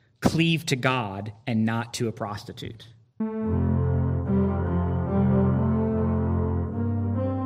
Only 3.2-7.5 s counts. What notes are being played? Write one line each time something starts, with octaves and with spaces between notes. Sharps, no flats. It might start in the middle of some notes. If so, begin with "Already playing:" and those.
Already playing: A3
F2 C3
F2 C3 G3
F3
F2 C3 G3
A3
F2 C3
G2 A#3
C4